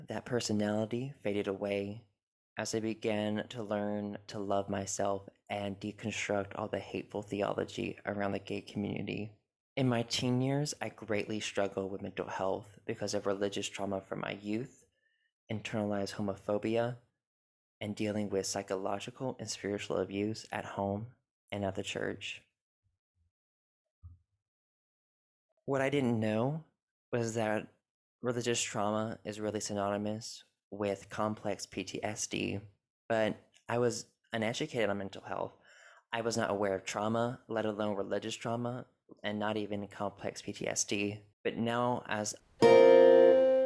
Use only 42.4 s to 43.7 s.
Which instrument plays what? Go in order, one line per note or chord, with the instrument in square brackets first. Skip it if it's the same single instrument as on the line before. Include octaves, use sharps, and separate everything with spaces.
[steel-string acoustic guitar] E2 F4 A#4 [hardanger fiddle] C4